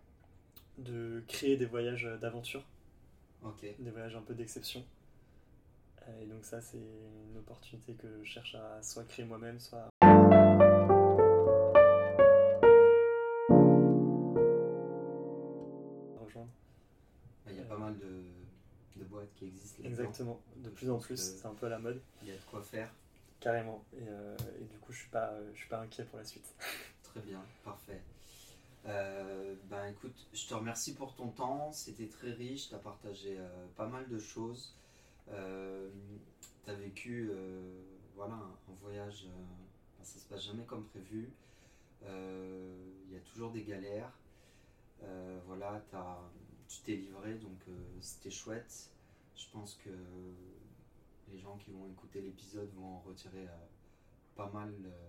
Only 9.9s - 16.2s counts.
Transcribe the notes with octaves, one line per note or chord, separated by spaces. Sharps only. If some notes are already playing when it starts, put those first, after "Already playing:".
G2 F3 A3 D4 A5
E5
D5
G4
A4
C#5
D5
C#5
A#4
C#3 F3 A#3 D4
A#4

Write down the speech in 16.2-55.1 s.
rejoindre. Il y a pas mal de, boîtes qui existent. Exactement, de plus en plus, c'est un peu à la mode. Il y a de quoi faire. Carrément. Et, euh, du coup, je suis pas, je suis pas inquiet pour la suite. Très bien, parfait. Euh, ben écoute, je te remercie pour ton temps. C'était très riche. Tu as partagé euh, pas mal de choses. Euh, tu as vécu voilà, un, voyage. Ben, ça se passe jamais comme prévu. Il y a toujours des galères. voilà, tu t'es livré, donc c'était chouette. Je pense que les gens qui vont écouter l'épisode vont en retirer pas mal,